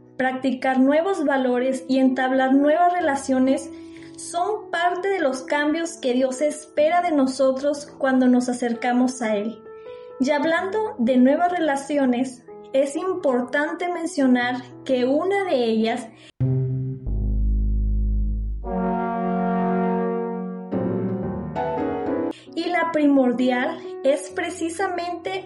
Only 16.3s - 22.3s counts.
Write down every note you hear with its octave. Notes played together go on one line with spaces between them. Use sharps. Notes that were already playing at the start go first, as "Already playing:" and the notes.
C3
G#1
F#3 A#3
A#2 F#3 G3 C4 A4
D#2
B4 E5 F#5 G#5 A5
C#4 D#4 G#4 A#4
C4 D4 E4 B4 C#5